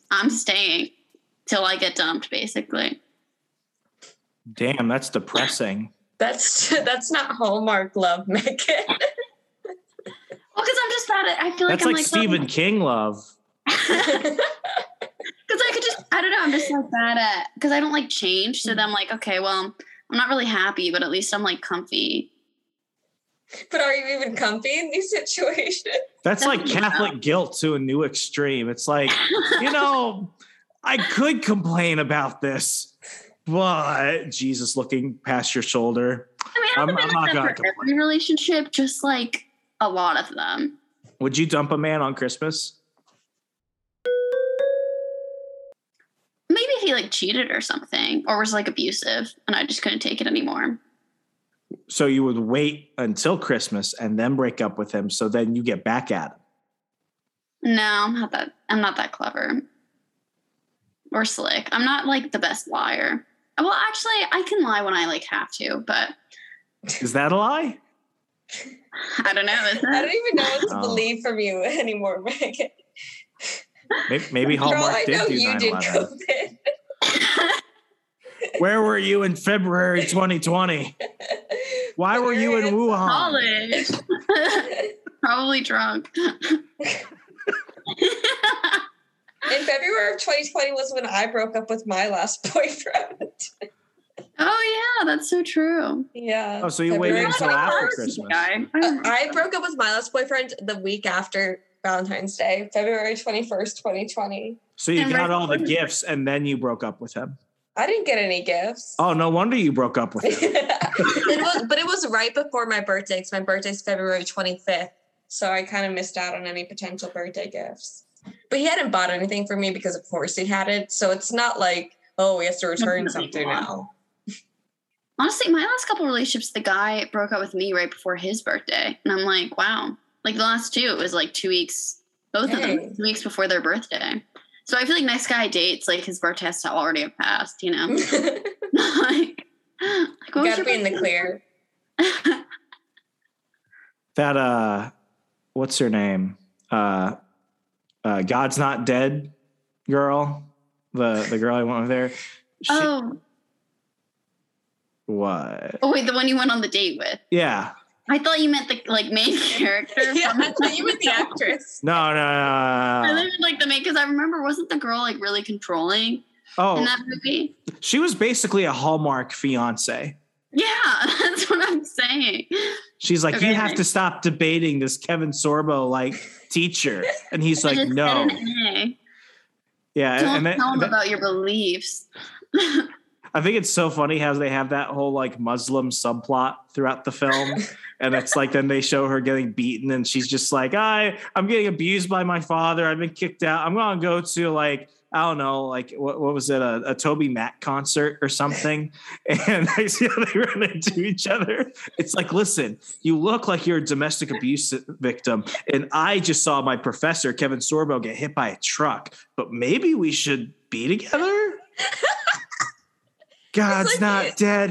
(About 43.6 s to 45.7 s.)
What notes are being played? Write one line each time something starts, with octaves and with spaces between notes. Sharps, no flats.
B4
C5
C#5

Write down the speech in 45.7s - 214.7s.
Maybe he like cheated or something, or was like abusive, and I just couldn't take it anymore. So you would wait until Christmas and then break up with him. So then you get back at him. No, I'm not that. I'm not that clever or slick. I'm not like the best liar. Well, actually, I can lie when I like have to, but Is that a lie? I don't know. I don't even know what to Oh. believe from you anymore, Megan. Maybe, maybe For all Hallmark I did know, do you 9 did 11. COVID. Where were you in February 2020? Why were you in Wuhan? College. Probably drunk. In February of 2020 was when I broke up with my last boyfriend. oh yeah, that's so true. yeah. Oh, so you February waited until after Christmas. Guy. Uh, I broke up with my last boyfriend the week after Valentine's Day, February 21st, 2020. So you got all the gifts and then you broke up with him. I didn't get any gifts. Oh, no wonder you broke up with him. it was, but it was right before my birthday because my birthday's February 25th. So I kind of missed out on any potential birthday gifts. But he hadn't bought anything for me because, of course, he had it. So it's not like, oh, he has to return something now. Honestly, my last couple relationships, the guy broke up with me right before his birthday, and I'm like, wow, Like the last two, it was like two weeks, both of them, two weeks before their birthday. So I feel like next guy dates, like his birthday has to already have passed, you know? like, like, what gotta your be in the clear. That uh, what's her name? Uh, uh, God's not dead, girl. The the girl I went with there. She, Oh, what? oh, wait, the one you went on the date with. Yeah. I thought you meant the like main character. yeah, I thought you meant the actress. No, no, no, I no, no. think like the main because I remember wasn't the girl like really controlling Oh, in that movie? she was basically a Hallmark fiance. Yeah, that's what I'm saying. She's like, Okay. you have to stop debating this Kevin Sorbo like teacher, and he's like, no, yeah, Don't and then, tell then- about your beliefs. I think it's so funny how they have that whole like Muslim subplot throughout the film. and it's like then they show her getting beaten and she's just like, I I'm getting abused by my father. I've been kicked out. I'm gonna go to like, I don't know, like what, what was it, a, a TobyMac concert or something. And I see how they run into each other. It's like, listen, you look like you're a domestic abuse victim. And I just saw my professor, Kevin Sorbo, get hit by a truck. But maybe we should be together. God's like- not dead.